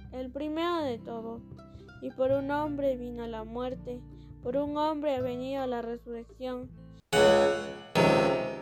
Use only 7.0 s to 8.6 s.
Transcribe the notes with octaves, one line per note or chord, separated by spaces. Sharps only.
C#2 C#3 F#5
C#2 C3 D#3